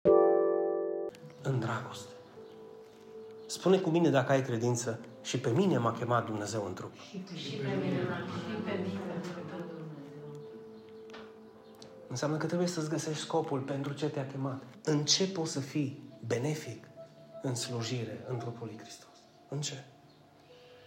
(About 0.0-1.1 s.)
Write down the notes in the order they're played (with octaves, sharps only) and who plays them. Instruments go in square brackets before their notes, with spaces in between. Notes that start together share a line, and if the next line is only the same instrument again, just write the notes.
[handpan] F4 G4 A4 B4 D5